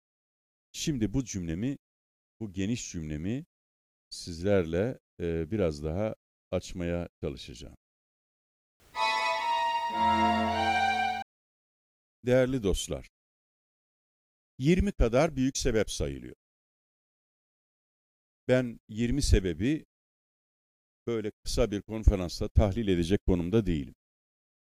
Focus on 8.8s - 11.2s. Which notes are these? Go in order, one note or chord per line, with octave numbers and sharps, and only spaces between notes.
E5 A5 B5 C#6 D#6
A#5
F2 A3 E4 C#5 F5 A#5
F#5 G5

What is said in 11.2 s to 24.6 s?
Değerli dostlar, 20 kadar büyük sebep sayılıyor. Ben 20 sebebi böyle kısa bir konferansta tahlil edecek konumda değilim.